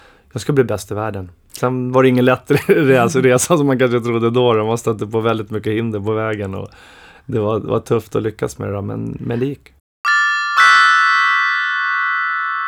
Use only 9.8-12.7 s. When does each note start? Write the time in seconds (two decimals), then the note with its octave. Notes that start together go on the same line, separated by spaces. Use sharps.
10.05 D6 F6 A6
10.57 C#6 E6 F#6 G6 B6